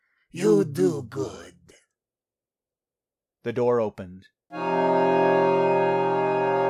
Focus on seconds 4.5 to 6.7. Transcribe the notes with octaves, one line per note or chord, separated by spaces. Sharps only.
C3 F3 D#4 C#5 F5 G#5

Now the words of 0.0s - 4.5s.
You do good. The door opened,